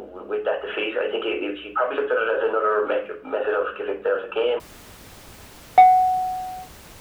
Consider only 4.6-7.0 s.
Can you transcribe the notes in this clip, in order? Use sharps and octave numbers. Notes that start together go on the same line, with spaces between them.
F#5